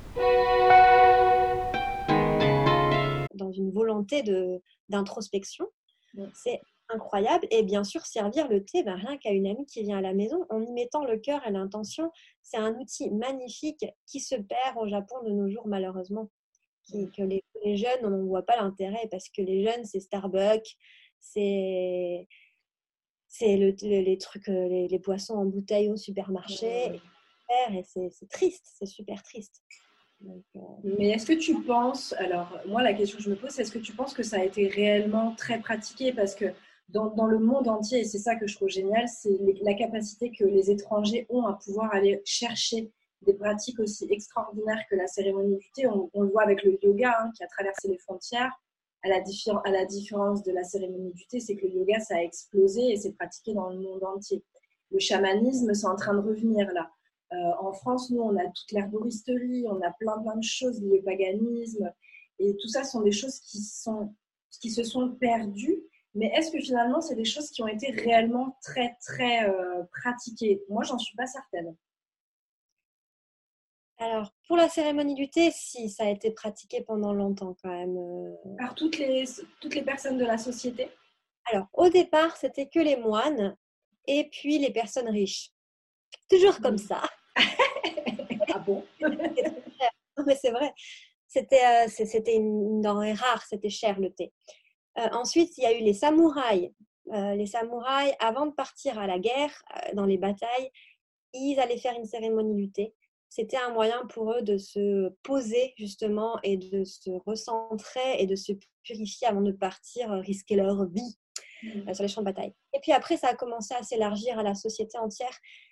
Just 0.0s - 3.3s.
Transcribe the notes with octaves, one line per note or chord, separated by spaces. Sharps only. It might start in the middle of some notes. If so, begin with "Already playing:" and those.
F#4 B4
F#5
G5
D#3 G#3 B3
C#3 A5 B5
F4 A4 D#5
E5 F5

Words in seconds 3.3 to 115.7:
dans une volonté d'introspection. C'est incroyable. Et bien sûr, servir le thé, ben, rien qu'à une amie qui vient à la maison, en y mettant le cœur et l'intention, c'est un outil magnifique qui se perd au Japon de nos jours, malheureusement. Qui, que les, jeunes, on ne voit pas l'intérêt parce que les jeunes, c'est Starbucks, c'est c'est le, les trucs, euh, les, les, boissons en bouteille au supermarché. Et c'est triste, c'est super triste. Mais est-ce que tu penses, alors moi la question que je me pose, est-ce que tu penses que ça a été réellement très pratiqué? Parce que dans, dans le monde entier, et c'est ça que je trouve génial, c'est la capacité que les étrangers ont à pouvoir aller chercher des pratiques aussi extraordinaires que la cérémonie du thé. On, le voit avec le yoga hein, qui a traversé les frontières. À la, à la différence de la cérémonie du thé, c'est que le yoga, ça a explosé et c'est pratiqué dans le monde entier. Le chamanisme, c'est en train de revenir là. Euh, en France, nous, on a toute l'herboristerie, on a plein plein de choses liées au paganisme. Et tout ça sont des choses qui, sont, qui se sont perdues. Mais est-ce que finalement, c'est des choses qui ont été réellement très, très euh, pratiquées? Moi, j'en suis pas certaine. Alors, pour la cérémonie du thé, si, ça a été pratiqué pendant longtemps quand même. Euh. Par toutes les, toutes les personnes de la société? Alors, au départ, c'était que les moines et puis les personnes riches. Toujours comme hmm. ça. ah bon? Non, mais c'est vrai. C'était, euh, c'était une denrée rare, c'était cher le thé. Euh, ensuite, il y a eu les samouraïs. les samouraïs, avant de partir à la guerre, dans les batailles, ils allaient faire une cérémonie du thé c'était un moyen pour eux de se poser justement et de se recentrer et de se purifier avant de partir euh, risquer leur vie mmh. euh, sur les champs de bataille. Et puis après, ça a commencé à s'élargir à la société entière